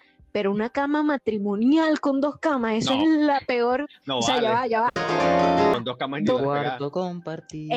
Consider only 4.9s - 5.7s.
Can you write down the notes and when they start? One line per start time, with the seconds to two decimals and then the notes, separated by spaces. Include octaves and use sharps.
4.96 F4 A#4 C#5 D#5 F#5
5.08 A3 C#4 D#4 F4 C5
5.20 F2 C#4 D5
5.39 D#4 A4
5.57 B2 G#3 E4 D#5 A#5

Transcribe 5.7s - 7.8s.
Son dos camas Dos- cuarto compartido.